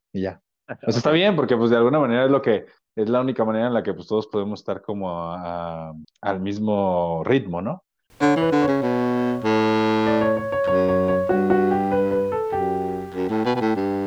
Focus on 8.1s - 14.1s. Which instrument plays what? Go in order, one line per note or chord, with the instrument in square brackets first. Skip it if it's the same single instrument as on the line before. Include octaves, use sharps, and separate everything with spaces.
[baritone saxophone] D3 [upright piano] C#5
[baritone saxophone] E3
[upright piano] B4
[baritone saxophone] D3
[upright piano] C#5
[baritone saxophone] C#3
B2
A2
[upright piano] D5
C#5
C#5
C#5
[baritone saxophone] F#2 [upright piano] C#5
[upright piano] C#5
C#5
[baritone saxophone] G2 [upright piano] F#4
[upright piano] F#4
G4
B4
B4
A4
[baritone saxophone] F#2 [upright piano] G4
[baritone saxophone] F#2
A2
B2
B2
A2
G2